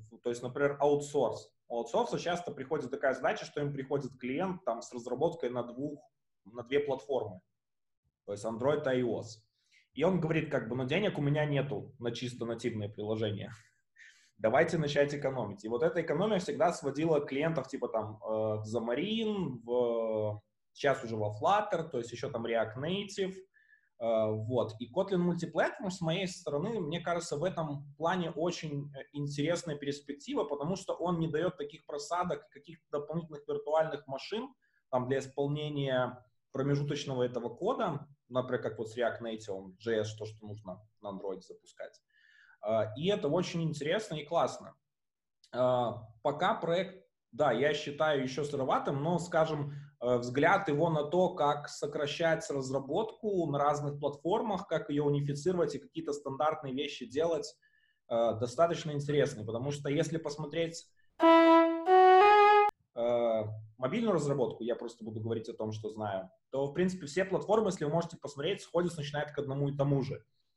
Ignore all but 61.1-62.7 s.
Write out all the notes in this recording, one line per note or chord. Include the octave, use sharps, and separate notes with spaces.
E4
F#4
G#4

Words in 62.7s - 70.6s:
э, мобильную разработку, я просто буду говорить о том, что знаю, то, в принципе, все платформы, если вы можете посмотреть, сходятся, начинают к одному и тому же.